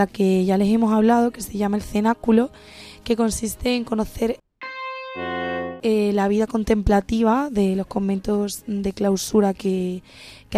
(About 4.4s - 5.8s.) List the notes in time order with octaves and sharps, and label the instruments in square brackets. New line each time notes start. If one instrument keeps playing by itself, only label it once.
[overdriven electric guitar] C5
[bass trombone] F2 [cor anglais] F#4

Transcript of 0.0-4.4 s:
la que ya les hemos hablado, que se llama el cenáculo, que consiste en conocer